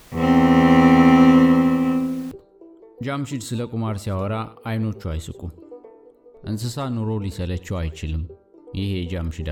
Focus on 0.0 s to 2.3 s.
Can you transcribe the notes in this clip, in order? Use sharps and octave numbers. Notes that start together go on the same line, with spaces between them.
E2 C4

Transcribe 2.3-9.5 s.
ነው። ጃምሽድ ስለ ቁማር ሲያወራ አይኖቹ አይስቁም። እንስሳ ኑሮ ሊሰለቸው አይችልም። ይሄ የጃምሽድ